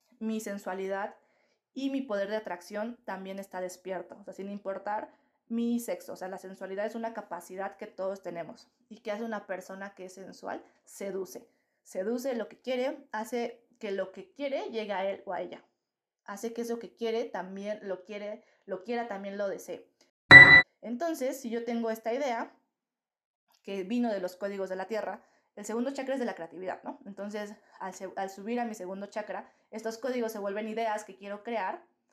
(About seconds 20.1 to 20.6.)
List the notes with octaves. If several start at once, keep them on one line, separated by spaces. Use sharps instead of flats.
B6